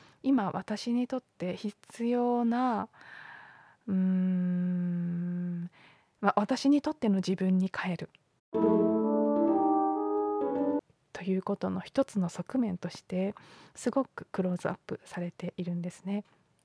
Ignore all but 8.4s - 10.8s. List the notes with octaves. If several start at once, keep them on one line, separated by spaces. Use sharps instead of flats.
A3 E4
G#3
A3
D4
E4
D#4 G4
G#4
C#4 B4
D4